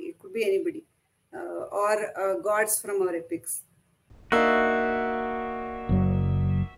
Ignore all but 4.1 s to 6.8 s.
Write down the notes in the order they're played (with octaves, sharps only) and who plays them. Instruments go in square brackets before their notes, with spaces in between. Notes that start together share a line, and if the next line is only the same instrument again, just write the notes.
[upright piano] A#3 D4 D#4 [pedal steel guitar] F#4 E5
[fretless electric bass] F#1 F#3